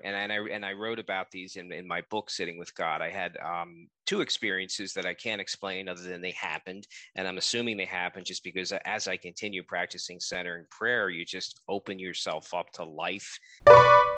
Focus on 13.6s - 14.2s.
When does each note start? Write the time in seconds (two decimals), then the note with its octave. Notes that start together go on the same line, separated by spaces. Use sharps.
13.67 D5
13.70 B4
13.73 C#6
13.77 B5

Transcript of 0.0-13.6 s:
And, and I and I wrote about these in, in my book, Sitting with God. I had um, two experiences that I can't explain other than they happened, and I'm assuming they happened just because as I continue practicing centering prayer, you just open yourself up to life